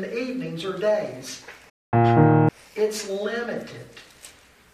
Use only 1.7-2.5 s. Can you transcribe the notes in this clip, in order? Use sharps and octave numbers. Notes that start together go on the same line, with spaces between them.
A#2
D#3